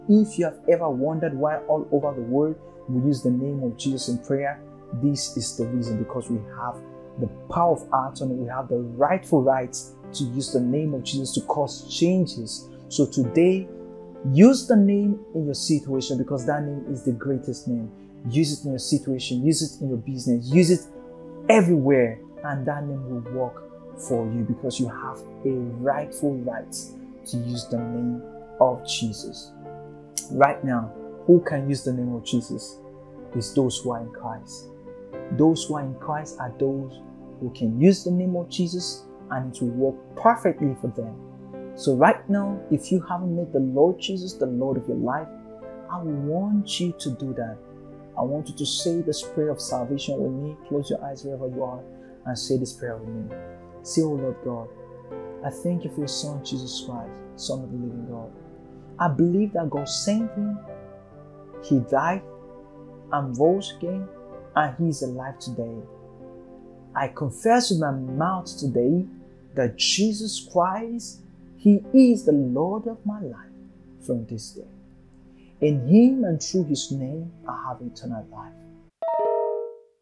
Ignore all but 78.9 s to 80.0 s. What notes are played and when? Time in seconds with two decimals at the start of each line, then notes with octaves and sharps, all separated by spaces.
79.02 E5
79.08 A#5
79.14 D#5
79.19 G#4
79.25 A#4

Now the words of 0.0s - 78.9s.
If you have ever wondered why all over the world we use the name of Jesus in prayer, this is the reason because we have the power of attorney, we have the rightful rights to use the name of Jesus to cause changes. So today, use the name in your situation because that name is the greatest name. Use it in your situation, use it in your business, use it everywhere, and that name will work for you because you have a rightful right to use the name of Jesus. Right now, who can use the name of Jesus? Is those who are in Christ. Those who are in Christ are those who can use the name of Jesus and it will work perfectly for them. So, right now, if you haven't made the Lord Jesus the Lord of your life, I want you to do that. I want you to say this prayer of salvation with me. Close your eyes wherever you are and say this prayer with me. Say, Oh Lord God, I thank you for your Son, Jesus Christ, Son of the living God. I believe that God sent him, he died and rose again, and he is alive today. I confess with my mouth today that Jesus Christ, he is the Lord of my life from this day. In him and through his name, I have eternal life.